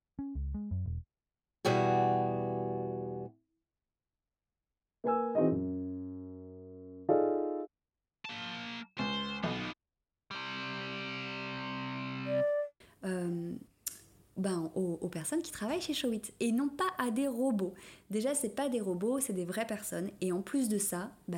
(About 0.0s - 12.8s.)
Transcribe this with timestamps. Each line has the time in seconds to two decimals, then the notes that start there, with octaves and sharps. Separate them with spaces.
0.19 C#4
0.35 C#2
0.54 G#3
0.71 F#2
0.86 E1
1.65 E2 B2 G3 F#4 G#4
5.04 A#3 B4 G#5 E6
5.35 E3 C4 D#4 F#4 G#4 D#5
5.51 F#2
7.09 D#4 F4 G#4 A4 D5 F5
8.25 A#3 A5
8.99 C#2 C5
9.44 B1 D#4 F4
10.31 C3 G3
12.26 D5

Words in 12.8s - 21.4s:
euh, ben, aux, personnes qui travaillent chez Showit et non pas à des robots. Déjà, c'est pas des robots, c'est des vraies personnes et en plus de ça, ben,